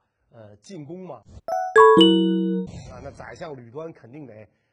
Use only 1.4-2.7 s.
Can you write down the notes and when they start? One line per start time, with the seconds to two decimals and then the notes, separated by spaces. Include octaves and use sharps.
1.48 E5 F#5
1.76 A4 B5 C#6 G#6
1.97 F#3 E4 A#4 F#7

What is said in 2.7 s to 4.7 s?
啊，那宰相吕端肯定得